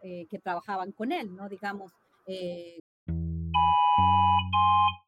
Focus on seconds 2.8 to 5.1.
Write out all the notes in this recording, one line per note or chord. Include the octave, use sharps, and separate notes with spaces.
E2
G#5 B5
F#2
G#5 C6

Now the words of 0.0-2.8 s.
eh, que trabajaban con él, ¿no? Digamos, eh,